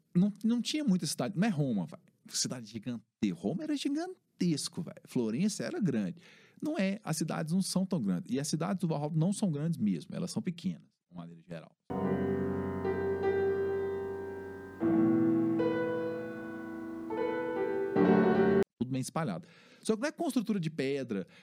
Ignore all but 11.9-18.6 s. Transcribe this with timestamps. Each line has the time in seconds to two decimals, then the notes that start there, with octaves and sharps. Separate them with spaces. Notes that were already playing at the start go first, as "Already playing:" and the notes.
Already playing: F#2 C#3 G3 B3 F#5
12.05 G4
12.84 G4
13.23 G4
14.80 B1 A2 E3
15.59 B4
17.10 A4
17.17 B4
17.56 G4
17.96 F#1 F#2 D3 F#3 A3 G4
18.05 F#4
18.22 F#4
18.35 G4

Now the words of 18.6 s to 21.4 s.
tudo bem espalhado. Só que não é construtora de pedra,